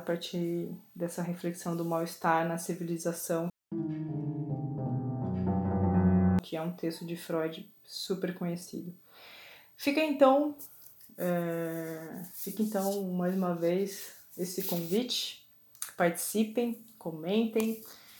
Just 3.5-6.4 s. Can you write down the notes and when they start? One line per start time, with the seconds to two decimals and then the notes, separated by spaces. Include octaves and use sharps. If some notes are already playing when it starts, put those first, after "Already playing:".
3.72 E3
3.78 D#3
4.08 C#3
4.13 D3
4.50 C3
4.78 C3
4.86 B2
5.22 F#2
5.47 G2
5.65 F#2
5.71 G2
5.83 F2
5.94 F#2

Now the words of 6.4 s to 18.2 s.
que é um texto de Freud super conhecido. Fica então, é, fica então mais uma vez esse convite, participem, comentem,